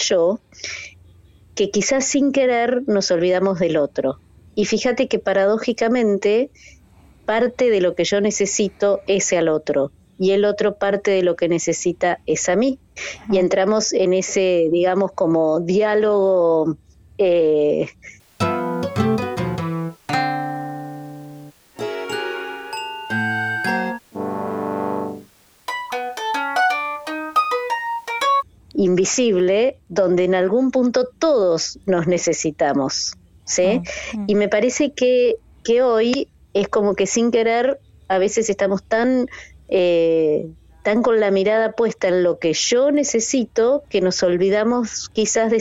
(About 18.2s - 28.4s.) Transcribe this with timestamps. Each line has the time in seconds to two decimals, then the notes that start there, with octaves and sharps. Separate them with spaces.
18.40 F3 B3 E5
18.83 C#5
18.96 C3 A3 G4
19.18 B3 F#4
19.37 D#2 B2 F3
19.58 E3
20.09 D3 C4
21.79 C#4 E4 F#4 G#4 A#4 E5
22.09 G4 G#4 G#5 F#6 F7
22.73 A5 F7
23.10 A2 F#5 G6
23.64 F#3 A#3 C5 A#5 G#6
24.15 G2 B2 D3 A3
25.68 B5
25.92 B3
26.17 A4
26.34 C#4
26.56 F#5
26.70 D4
27.07 D#4
27.36 D#6
27.51 B4
27.70 A#5
28.08 A#4
28.21 C#5